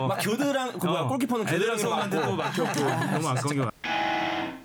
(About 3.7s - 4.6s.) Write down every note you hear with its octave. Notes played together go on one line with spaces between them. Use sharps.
C4 D#4 E4 B4 F#5 G#5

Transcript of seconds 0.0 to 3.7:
막 교드랑 그 뭐야 어. 골키퍼는 서한테 또 막혔고 너무 아까운 게 많아.